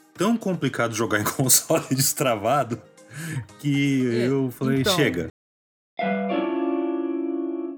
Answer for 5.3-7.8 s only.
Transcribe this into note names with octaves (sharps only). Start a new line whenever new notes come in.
G3 B4 E5 F5
C#4 D4 E4 F4 C#5 D5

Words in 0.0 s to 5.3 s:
tão complicado jogar em console destravado que é, eu falei, então, chega.